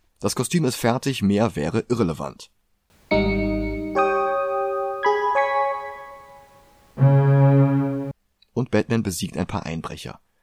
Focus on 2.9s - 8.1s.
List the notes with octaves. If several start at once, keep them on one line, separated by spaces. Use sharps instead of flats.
G#1 G#2 G3 D#4 C#7
G4 C#5 G5 D#6
G#4 B5 G#6
C#5 G#5 C#6 B6
C#3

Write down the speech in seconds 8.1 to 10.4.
Und Batman besiegt ein paar Einbrecher.